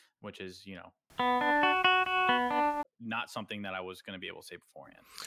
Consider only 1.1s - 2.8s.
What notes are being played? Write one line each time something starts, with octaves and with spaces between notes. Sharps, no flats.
B3
D4
F#4
F#4
F#4
B3
D4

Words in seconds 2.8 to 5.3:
not something that I was going to be able to say beforehand.